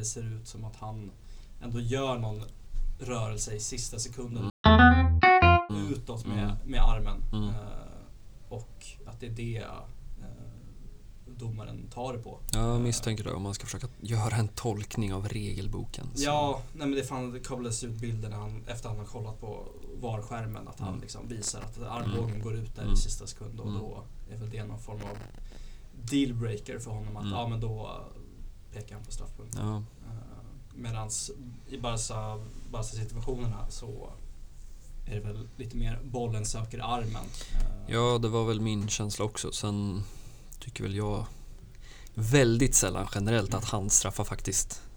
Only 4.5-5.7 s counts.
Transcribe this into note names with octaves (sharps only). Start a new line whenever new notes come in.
E2 A3
B3
C4
F#4
F2 F4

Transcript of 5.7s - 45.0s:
Mm. utåt med, Mm. med armen. Mm. Eh, Och att det är det eh, domaren tar det på. Jag misstänker det om man ska försöka göra en tolkning av regelboken. Så. Ja, nej men det, fan, kablades ut bilder när han, efter han har kollat på VAR-skärmen att han Mm. liksom visar att armbågen Mm. går ut där Mm. i sista sekund och Mm. då är väl det någon form av dealbreaker för honom att Mm. ja men då pekar han på straffpunkt. Ja, Medan i Barca, Barca situationerna så är det väl lite mer bollen söker armen. Eh, ja, det var väl min känsla också. Sen tycker väl jag väldigt sällan generellt att han straffar faktiskt,